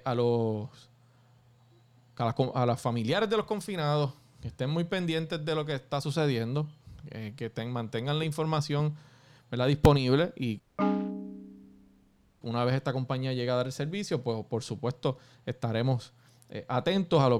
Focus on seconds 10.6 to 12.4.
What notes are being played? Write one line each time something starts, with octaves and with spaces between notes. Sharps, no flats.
G3 C4 D4 G#4 G#5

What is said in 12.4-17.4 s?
una vez esta compañía llegue a dar el servicio, pues por supuesto estaremos eh, atentos a lo